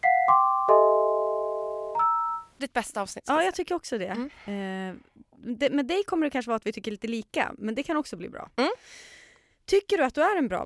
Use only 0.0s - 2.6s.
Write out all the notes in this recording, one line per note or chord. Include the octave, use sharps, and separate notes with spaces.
F5 F#5 B6 C7
G5 C6 D6
G4 A4 D#5 E5 G#5 C6
A#5 E6